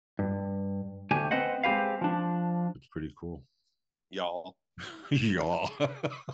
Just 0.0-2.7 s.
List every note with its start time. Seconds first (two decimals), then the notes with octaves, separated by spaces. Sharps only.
0.19 G2
1.11 D2 A3 G4 G#5
1.31 C4 B4 C5 D#5 F#5
1.63 G#3 C4 G4 B4 F5
2.01 F3 D4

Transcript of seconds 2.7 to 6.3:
It's pretty cool. Y'all. y'all.